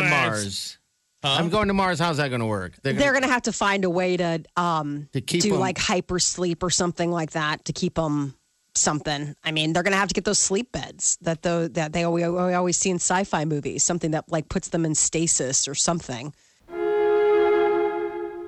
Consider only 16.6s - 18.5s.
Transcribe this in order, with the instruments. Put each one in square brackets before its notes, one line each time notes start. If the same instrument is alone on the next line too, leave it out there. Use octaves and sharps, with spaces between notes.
[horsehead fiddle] F4 G#4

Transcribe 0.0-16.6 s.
Space." Mars? I'm going to Mars. How's that going to work? They're They're going to have to find a way to um To keep do 'em- like hyper sleep or something like that to keep them something. I mean, they're going to have to get those sleep beds that though that they we we always see in sci-fi movies, something that like puts them in stasis or something.